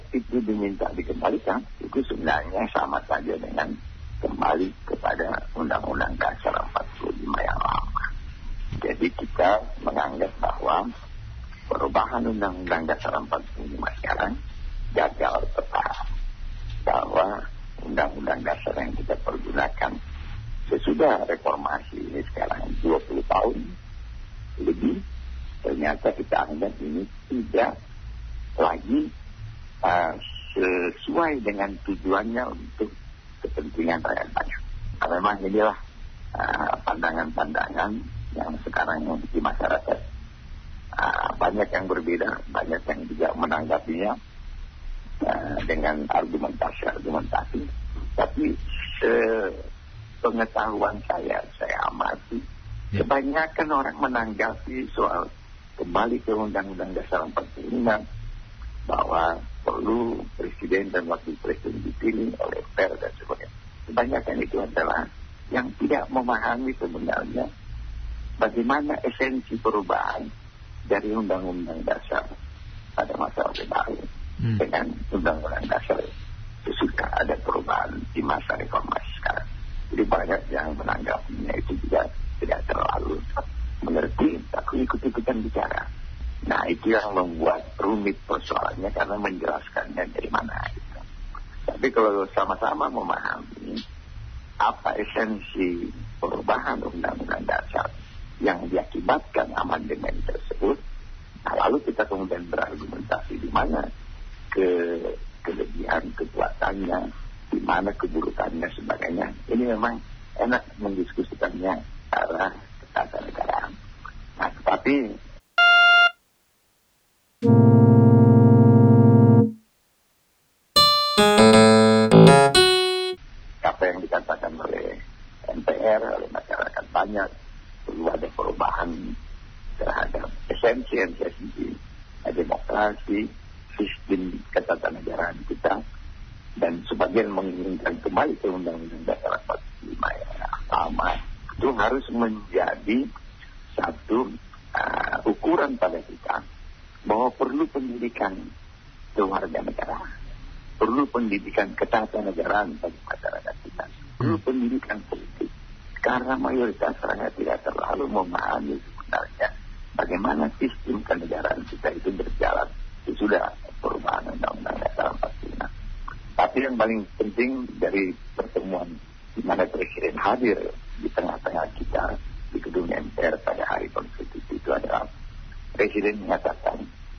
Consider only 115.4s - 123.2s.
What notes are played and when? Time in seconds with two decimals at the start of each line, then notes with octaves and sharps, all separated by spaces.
115.58 F5
117.44 A2 C3 A#3
120.76 D5
121.18 G#3
121.38 A2
121.53 A2
122.12 A1
122.27 C#3
122.55 F#4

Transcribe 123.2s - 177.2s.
apa yang dikatakan oleh MPR, oleh masyarakat banyak, perlu ada perubahan terhadap esensi esensi demokrasi, sistem ketatanegaraan kita, dan sebagian menginginkan kembali ke Undang-Undang Dasar 45 yang lama, itu harus menjadi satu uh, ukuran pada kita bahwa perlu pendidikan keluarga negara, perlu pendidikan ketatanegaraan bagi masyarakat kita, perlu hmm. pendidikan politik. Karena mayoritas rakyat tidak terlalu memahami sebenarnya bagaimana sistem kenegaraan kita itu berjalan. Itu sudah perubahan Undang-Undang Dasar 45. Tapi yang paling penting dari pertemuan di mana Presiden hadir di tengah-tengah kita di gedung MPR pada hari konstitusi itu adalah Presiden mengatakan